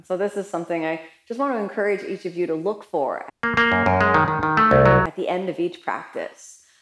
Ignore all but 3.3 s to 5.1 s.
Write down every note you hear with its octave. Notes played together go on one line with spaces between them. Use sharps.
A#3
A#3
F#2
F#2
G#3
D#3
D#3
D#3
A3
C2
F#3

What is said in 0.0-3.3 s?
So, this is something I just want to encourage each of you to look for